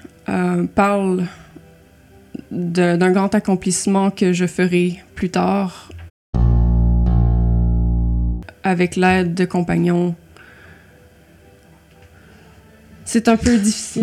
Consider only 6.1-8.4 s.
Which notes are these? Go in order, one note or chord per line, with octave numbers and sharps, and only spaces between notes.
A#1
A#1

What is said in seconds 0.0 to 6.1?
euh, parle d'un grand accomplissement que je ferai plus tard